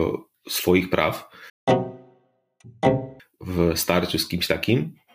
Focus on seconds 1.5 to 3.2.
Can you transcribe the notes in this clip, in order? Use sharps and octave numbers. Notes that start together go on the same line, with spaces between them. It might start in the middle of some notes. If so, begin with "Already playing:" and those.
C3 D#3 F#3 B3
C#2 C3 D#3